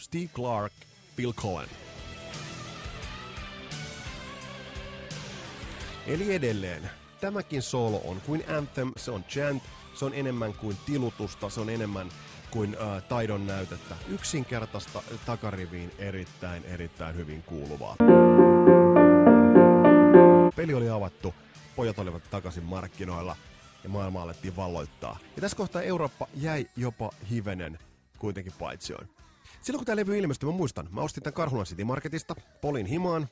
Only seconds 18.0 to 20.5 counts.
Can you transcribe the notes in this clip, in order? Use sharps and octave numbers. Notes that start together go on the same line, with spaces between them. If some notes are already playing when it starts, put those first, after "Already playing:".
Already playing: A#3 D4
F3
F3
F3
D4
A#3
F3
D4
F3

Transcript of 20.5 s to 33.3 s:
Peli oli avattu, pojat olivat takaisin markkinoilla ja maailma alettiin valloittaa. Ja tässä kohtaa Eurooppa jäi jopa hivenen kuitenkin paitsioon. Silloin kun tämä levy ilmestyi, mä muistan, mä ostin tämän Karhulan City Marketista, polin himaan,